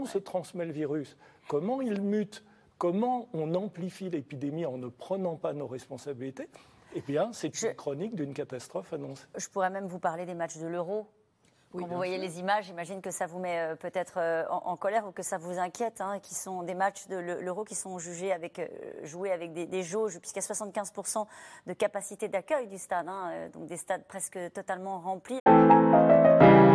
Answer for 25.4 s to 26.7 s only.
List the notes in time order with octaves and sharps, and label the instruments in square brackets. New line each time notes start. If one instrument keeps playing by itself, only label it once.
[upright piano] E3 A3 C4 [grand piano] G5 A5
[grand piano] G#5 A#5
D#5 F5
D5 E5
C#5 D#5
[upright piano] C#3 E3 G3 [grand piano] D#5 F5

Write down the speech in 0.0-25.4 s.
se transmet le virus, comment il mute, comment on amplifie l'épidémie en ne prenant pas nos responsabilités, eh bien c'est une chronique d'une catastrophe annoncée. Je pourrais même vous parler des matchs de l'euro quand vous voyez les images, j'imagine que ça vous met euh, peut-être euh, en, colère ou que ça vous inquiète, hein, qui sont des matchs de l'Euro qui sont jugés avec, euh, joués avec des, des jauges, puisqu'il y a 75% de capacité d'accueil du stade, hein, donc des stades presque totalement remplis